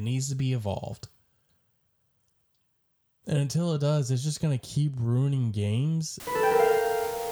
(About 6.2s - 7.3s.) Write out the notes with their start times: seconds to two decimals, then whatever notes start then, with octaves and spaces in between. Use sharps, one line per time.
6.27 B4
6.35 A4
6.43 G5
6.51 A#4
6.59 F5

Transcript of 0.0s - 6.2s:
It needs to be evolved. And until it does, it's just going to keep ruining games.